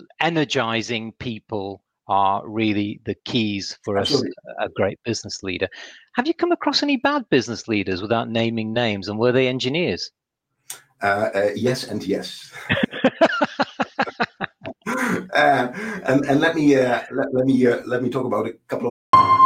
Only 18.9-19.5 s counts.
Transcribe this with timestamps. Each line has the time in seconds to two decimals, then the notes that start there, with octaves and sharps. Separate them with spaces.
19.13 C6